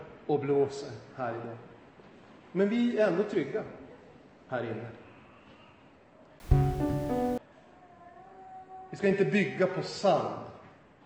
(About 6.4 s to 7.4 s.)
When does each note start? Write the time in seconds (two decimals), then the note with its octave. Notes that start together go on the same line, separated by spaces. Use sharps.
6.51 C#3 F#4
6.80 D4
6.90 C#3
7.09 B3